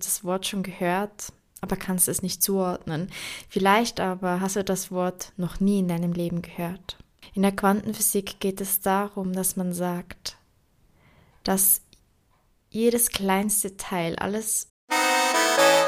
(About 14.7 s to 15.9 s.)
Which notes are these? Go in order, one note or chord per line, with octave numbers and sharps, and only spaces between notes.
B3 C4 D#4 F#5
A3 B3 E4
E3 C#4 A4 C#5 D#5